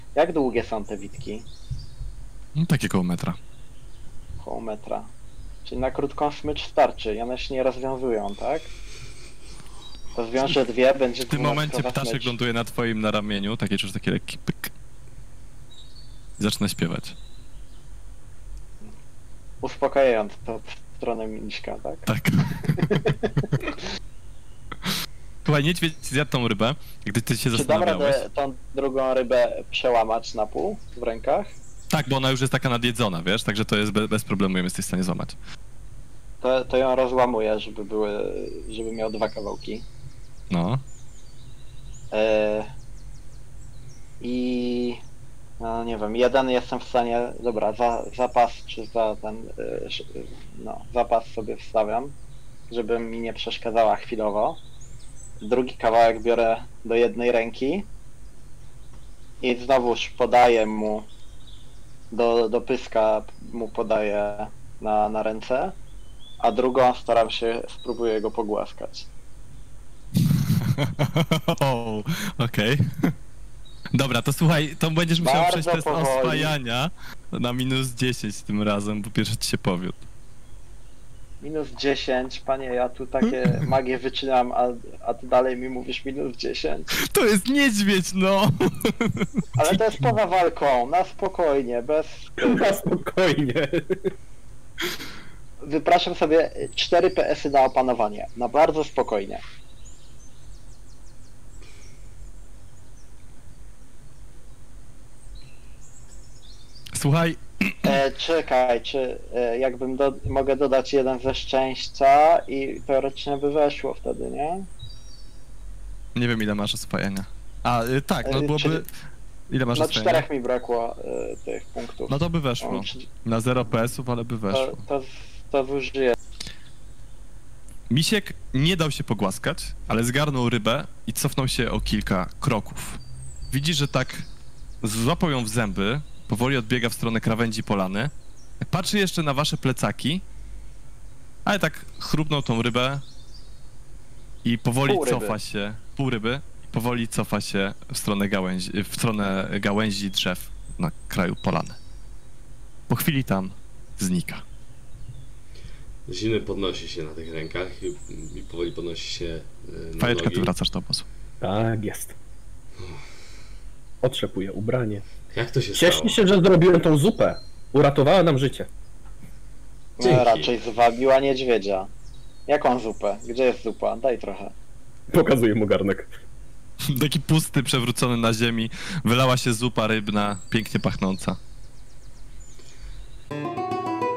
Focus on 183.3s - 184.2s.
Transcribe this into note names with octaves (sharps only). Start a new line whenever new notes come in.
D3
F4
F#4
F#4
E4
B4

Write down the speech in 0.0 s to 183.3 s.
Jak długie są te witki? No, takie koło metra. Koło metra. Czyli na krótką smycz starczy i one się nie rozwiązują, tak? To zwiążę dwie, będzie W tym momencie ptaszek ląduje na twoim na ramieniu, takie już taki lekki pyk. i zacznę śpiewać. Uspokajając to stronę Miśka, tak? Tak. Słuchaj, niedźwiedź zjadł tą rybę, gdy ty się Czy dam zastanawiałeś. radę tą drugą rybę przełamać na pół w rękach? Tak, bo ona już jest taka nadjedzona, wiesz, także to jest be, bez problemu ją jesteś w stanie złamać. To, to ją rozłamuję, żeby były, żeby miał dwa kawałki. No. E, I no nie wiem, jeden jestem w stanie, dobra, za, zapas czy za ten, e, sz- no, zapas sobie wstawiam, żeby mi nie przeszkadzała chwilowo. Drugi kawałek biorę do jednej ręki i znowuż podaję mu do, do pyska mu podaję na, na ręce, a drugą staram się, spróbuję go pogłaskać. okej. Dobra, to słuchaj, to będziesz musiał Bardzo przejść test powoli. oswajania na minus 10 tym razem, bo pierwszy ci się powiódł. Minus 10, panie, ja tu takie magię wycinam, a, a ty dalej mi mówisz minus 10. To jest niedźwiedź, no! Ale to jest poza walką, na spokojnie, bez... Na spokojnie. Wypraszam sobie 4 PS-y na opanowanie, na bardzo spokojnie. Słuchaj, E, czekaj, czy e, jakbym do, mogę dodać jeden ze szczęścia i teoretycznie by weszło wtedy, nie? nie wiem ile masz oswajania. A, y, tak, no E, byłoby... czyli- Ile masz Na oswajania? czterech mi brakło e, tych punktów. No to by weszło. Na 0 PS-ów, ale by to, weszło. to, to zużyję. Misiek nie dał się pogłaskać, ale zgarnął rybę i cofnął się o kilka kroków. Widzi, że tak złapał ją w zęby, powoli odbiega w stronę krawędzi polany. Patrzy jeszcze na wasze plecaki, ale tak chrupnął tą rybę i powoli Pół ryby. cofa się, pół ryby, powoli cofa się w stronę gałęzi, w stronę gałęzi drzew na kraju polany. Po chwili tam znika. Zimny podnosi się na tych rękach i, i powoli podnosi się y, na Fajeczka, nogi. ty wracasz do obozu. Tak jest. Otrzepuję ubranie. Jak to się stało? Cieszę się, że zrobiłem tą zupę. Uratowała nam życie. Dzięki. No, raczej zwabiła niedźwiedzia. Jaką zupę? Gdzie jest zupa? Daj trochę. Pokazuję mu garnek. Taki pusty, przewrócony na ziemi. Wylała się zupa rybna, pięknie pachnąca.